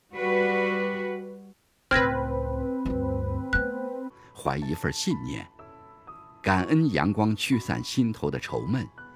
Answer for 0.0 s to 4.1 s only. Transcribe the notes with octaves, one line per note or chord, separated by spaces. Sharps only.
G3 F#4 B4
C#2 A2 C4 B4 F6 G#6 A#6
D2 G2
A3 B3 F#6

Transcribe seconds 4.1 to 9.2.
怀一份信念，感恩阳光驱散心头的愁闷，